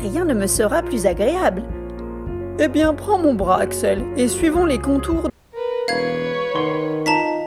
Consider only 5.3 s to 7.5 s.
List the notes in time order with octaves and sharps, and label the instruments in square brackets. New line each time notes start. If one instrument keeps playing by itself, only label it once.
[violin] A#4 B4
[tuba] E1 [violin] B4 C#5 [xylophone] F5 G#6
[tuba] D#3 [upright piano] F#5 C6 G7
[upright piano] D#4 F4 [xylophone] A5 A#5 B6